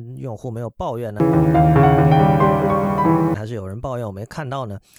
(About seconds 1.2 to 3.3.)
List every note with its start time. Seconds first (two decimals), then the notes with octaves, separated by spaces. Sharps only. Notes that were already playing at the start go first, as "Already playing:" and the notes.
Already playing: D#2 C#3 E3
1.33 D#2
1.54 D#2 F5
1.76 C#3
1.83 F#5
1.98 D#2
2.11 G5
2.19 G3
2.40 G3 C6
2.62 G3
2.70 C#6
2.83 G3
2.98 B5
3.05 E3